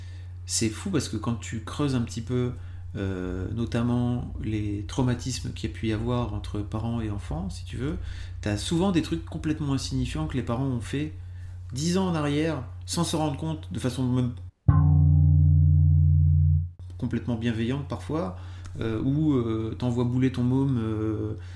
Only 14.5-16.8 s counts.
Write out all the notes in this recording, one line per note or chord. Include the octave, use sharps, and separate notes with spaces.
F2 D3 C#4